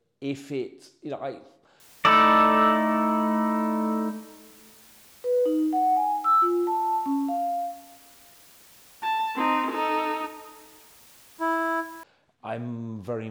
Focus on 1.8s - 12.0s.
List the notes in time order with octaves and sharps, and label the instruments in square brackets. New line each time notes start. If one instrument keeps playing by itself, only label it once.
[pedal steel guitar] A3 D#4 E4 A4 D5
[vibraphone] B4
D#4
F#5
G#5
E6
F4
A5
C#4
F5
[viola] A5
C4 D#4
D#4 A4
[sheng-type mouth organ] E4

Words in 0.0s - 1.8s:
if it, you know, I,